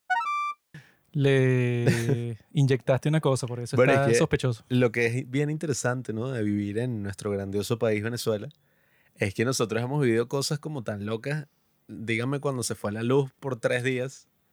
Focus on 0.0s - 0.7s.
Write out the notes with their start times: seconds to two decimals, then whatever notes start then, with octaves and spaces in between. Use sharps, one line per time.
0.10 F#5
0.15 A#5
0.20 E6
0.25 D6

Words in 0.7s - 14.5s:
Le inyectaste una cosa, por eso Bueno, está es que- sospechoso. Lo que es bien interesante, ¿no? De vivir en nuestro grandioso país, Venezuela, es que nosotros hemos vivido cosas como tan locas. Dígame cuando se fue la luz por tres días